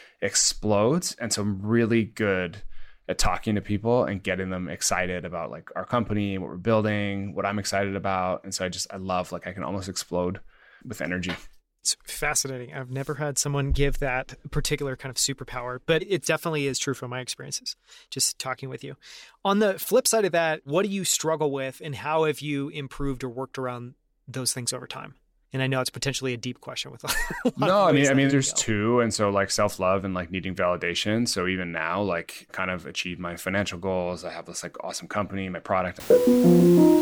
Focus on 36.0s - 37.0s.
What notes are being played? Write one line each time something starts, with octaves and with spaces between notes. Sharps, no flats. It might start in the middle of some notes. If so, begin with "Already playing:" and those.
B4
B3
F3
F4
D#4